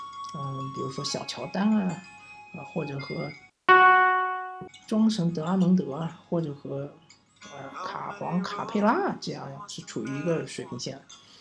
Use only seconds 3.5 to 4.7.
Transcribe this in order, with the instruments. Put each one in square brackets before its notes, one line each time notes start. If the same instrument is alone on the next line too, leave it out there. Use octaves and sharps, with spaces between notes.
[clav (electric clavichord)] F#4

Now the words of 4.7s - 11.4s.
庄神德拉蒙德啊，或者和呃卡皇卡佩拉这样是处于一个水平线，